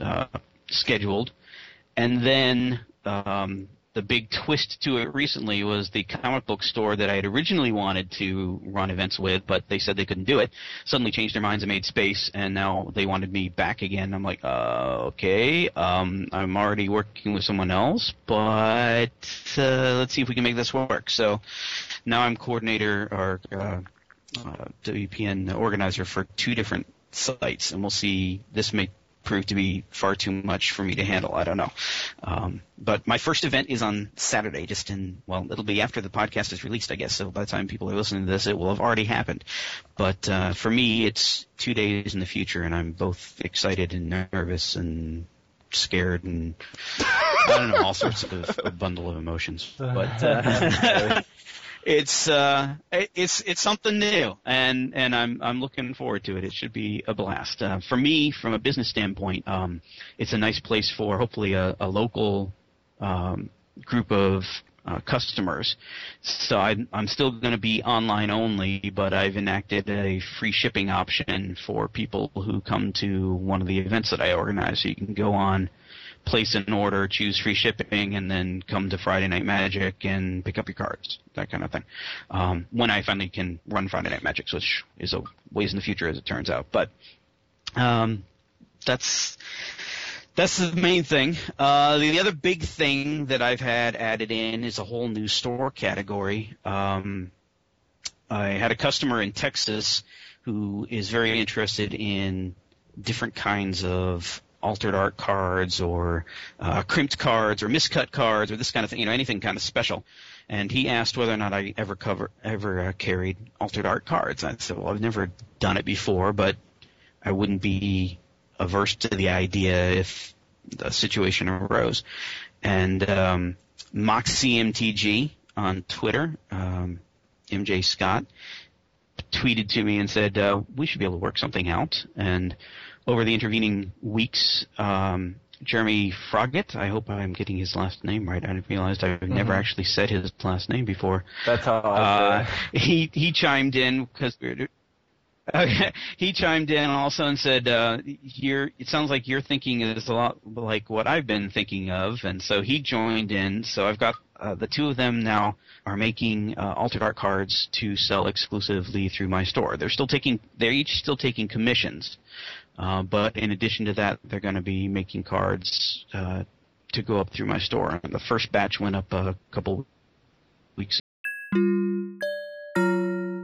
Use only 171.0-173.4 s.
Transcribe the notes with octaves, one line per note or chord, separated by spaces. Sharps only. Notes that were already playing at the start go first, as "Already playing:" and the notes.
G#6 E7
G3 F4
D5 G#6
F#3 F4 C#5 A#5 F6 A#6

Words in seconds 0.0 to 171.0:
uh, scheduled, and then um, the big twist to it recently was the comic book store that I had originally wanted to run events with, but they said they couldn't do it. Suddenly changed their minds and made space, and now they wanted me back again. I'm like, uh, okay, um, I'm already working with someone else, but uh, let's see if we can make this work. So now I'm coordinator or uh, uh, WPN organizer for two different sites, and we'll see. This may prove to be far too much for me to handle. I don't know. Um, but my first event is on Saturday, just in, well, it'll be after the podcast is released, I guess. So by the time people are listening to this, it will have already happened. But uh, for me, it's two days in the future, and I'm both excited and nervous and scared and I don't know all sorts of a bundle of emotions. But uh, it's uh, it- it's it's something new, and and I'm I'm looking forward to it. It should be a blast. Uh, for me, from a business standpoint, um, it's a nice place for hopefully a, a local um, group of uh, customers. So I'm, I'm still going to be online only, but I've enacted a free shipping option for people who come to one of the events that I organize. So you can go on, place an order, choose free shipping, and then come to Friday Night Magic and pick up your cards, that kind of thing. Um, when I finally can run Friday Night Magic, which is a ways in the future as it turns out. But um, that's that's the main thing. Uh, the other big thing that I've had added in is a whole new store category. Um, I had a customer in Texas who is very interested in different kinds of altered art cards or uh, crimped cards or miscut cards or this kind of thing, you know, anything kind of special. And he asked whether or not I ever cover ever uh, carried altered art cards. I said, well, I've never done it before, but I wouldn't be averse to the idea if the situation arose. And um, MoxCMTG on Twitter, um, MJ Scott, tweeted to me and said, uh, we should be able to work something out. And over the intervening weeks, um, Jeremy Froggatt, I hope I'm getting his last name right. I realized I've never actually said his last name before. That's how I Uh, he he chimed in because okay, he chimed in also and said, uh, "You're. It sounds like you're thinking is a lot like what I've been thinking of." And so he joined in. So I've got uh, the two of them now are making uh, altered art cards to sell exclusively through my store. They're still taking. They're each still taking commissions, uh, but in addition to that, they're going to be making cards. Uh, to go up through my store. The first batch went up a couple weeks